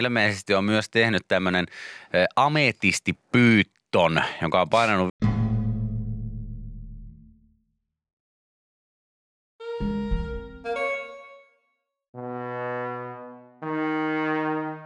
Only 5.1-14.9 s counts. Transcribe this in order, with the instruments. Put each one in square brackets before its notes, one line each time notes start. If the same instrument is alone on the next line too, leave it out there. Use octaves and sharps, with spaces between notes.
[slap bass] D#1 A2 G#3
[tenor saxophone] A#4
[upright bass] G#3
C4
[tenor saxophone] A#3
C#5
[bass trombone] B2
D#3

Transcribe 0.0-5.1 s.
ilmeisesti on myös tehnyt tämmöinen ametistipyytton, joka on painanut